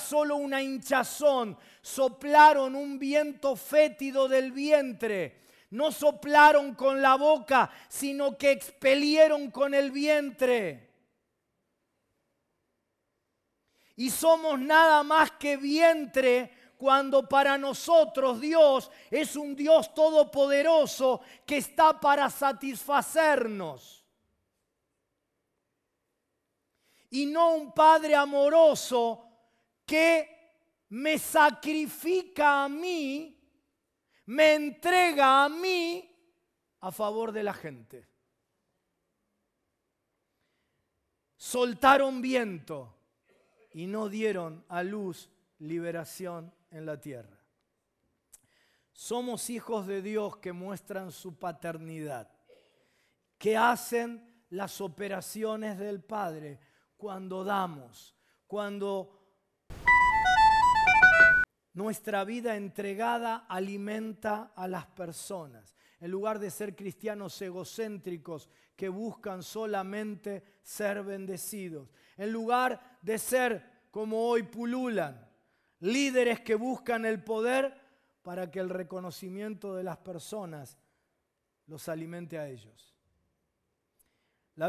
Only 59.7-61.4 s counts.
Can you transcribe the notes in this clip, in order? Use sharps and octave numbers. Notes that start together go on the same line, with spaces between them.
B5 B6
B5
A5
F#5
A5
A5
B5
A5
F#5 D7
A5
F#5 F#6
E5
F#6